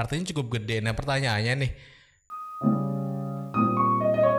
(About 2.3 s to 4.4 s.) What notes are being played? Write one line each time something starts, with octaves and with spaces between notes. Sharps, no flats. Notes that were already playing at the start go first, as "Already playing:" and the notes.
Already playing: D#6
C#3 G3 C#4
A#2 G3 C4 D#6
C#6
D#5
D#5
C#5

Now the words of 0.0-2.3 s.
Artinya cukup gede. Nah pertanyaannya nih,